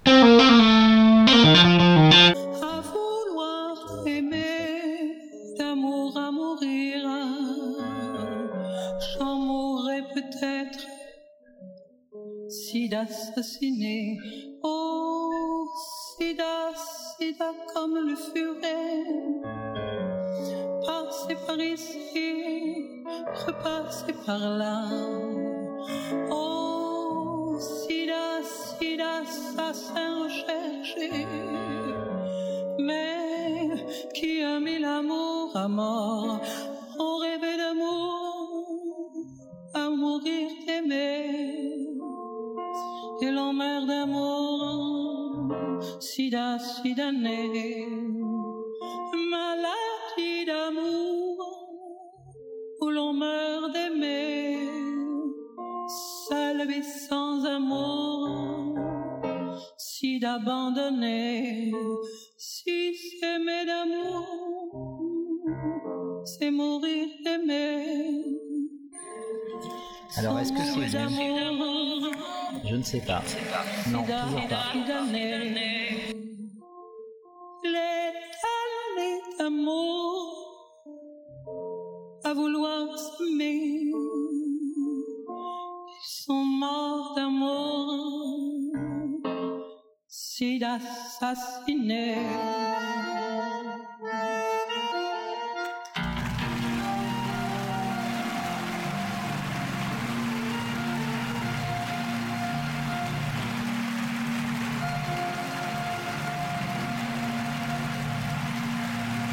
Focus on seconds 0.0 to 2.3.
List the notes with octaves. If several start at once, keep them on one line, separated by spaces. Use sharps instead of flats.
C4
A#3
C4
A#3
A3
C4
A#3
D#3
F3
F3
F3
D#3
F3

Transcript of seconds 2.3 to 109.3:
à vouloir aimer, d'amour à mourir, j'en mourrai peut-être si d'assassiner. Oh, sida, sida comme le furet. Passez par ici, repassez par là. Oh, sida, sida, assassin recherché. Mais qui a mis l'amour à mort? On rêvait d'amour, à mourir d'aimer. Et l'emmerde d'amour, sida, sida né, maladie d'amour, où l'on meurt d'aimer, seul et sans amour, si d'abandonner, si s'aimer d'amour, c'est mourir aimé. Alors, est-ce que c'est d'amour, Je ne sais pas. Non, toujours pas. Les années d'amour à vouloir s'aimer. Ils sont morts d'amour, si d'assassiner.